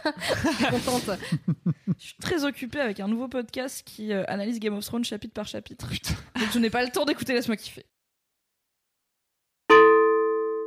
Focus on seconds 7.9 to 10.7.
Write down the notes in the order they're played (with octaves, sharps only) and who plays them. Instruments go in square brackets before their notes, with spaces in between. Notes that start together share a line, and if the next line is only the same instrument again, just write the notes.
[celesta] E4 A4 C6 D#6 A6 D7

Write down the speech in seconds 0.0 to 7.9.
Je suis contente. Je suis très occupée avec un nouveau podcast qui euh, analyse Game of Thrones chapitre par chapitre. Donc je n'ai pas le temps d'écouter Laisse-moi kiffer.